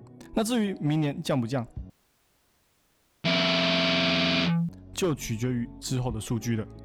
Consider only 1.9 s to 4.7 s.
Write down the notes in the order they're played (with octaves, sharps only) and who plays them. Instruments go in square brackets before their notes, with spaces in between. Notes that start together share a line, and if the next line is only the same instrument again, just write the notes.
[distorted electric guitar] F2 E4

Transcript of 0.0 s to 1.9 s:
那至于明年降不降，